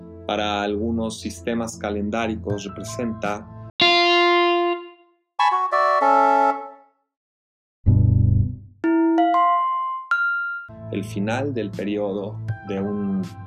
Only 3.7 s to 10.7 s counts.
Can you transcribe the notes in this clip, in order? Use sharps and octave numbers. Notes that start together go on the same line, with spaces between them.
F4
G#5 A5 B5 C#6
F#4
F#4 D5 E5
C#4 A4 E5
D1 G2 B2
E4
F5
C6
F6